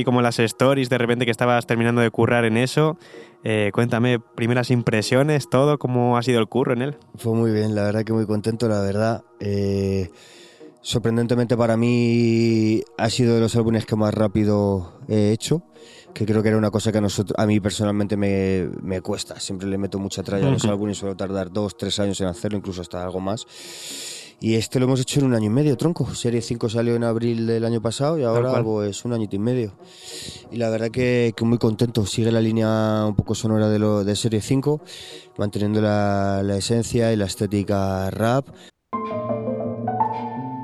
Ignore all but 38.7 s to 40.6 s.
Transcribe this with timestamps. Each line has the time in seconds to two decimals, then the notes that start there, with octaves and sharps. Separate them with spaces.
38.93 A3 C6
39.11 A#2 D#5
39.29 A3 D5
39.47 A3 C5
39.60 A#2 D5
39.83 A3 F#5
40.00 A#3 A5
40.19 A#3
40.36 C3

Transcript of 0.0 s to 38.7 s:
como las stories de repente que estabas terminando de currar en eso. Eh, cuéntame, primeras impresiones, todo, cómo ha sido el curro en él. Fue muy bien, la verdad que muy contento, la verdad. Eh, sorprendentemente para mí ha sido de los álbumes que más rápido he hecho, que creo que era una cosa que a, nosotros, a mí personalmente me, me cuesta. Siempre le meto mucha tralla a los álbumes, suelo tardar dos, tres años en hacerlo, incluso hasta algo más. Y este lo hemos hecho en un año y medio, tronco. Serie 5 salió en abril del año pasado y ahora pues un añito y medio. Y la verdad que, que muy contento. Sigue la línea un poco sonora de, lo, de Serie 5, manteniendo la, la, esencia y la estética rap,